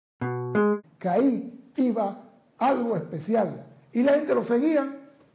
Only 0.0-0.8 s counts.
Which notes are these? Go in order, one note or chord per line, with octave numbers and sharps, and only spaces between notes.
B2
G#3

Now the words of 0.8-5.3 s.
que ahí iba algo especial. Y la gente lo seguía.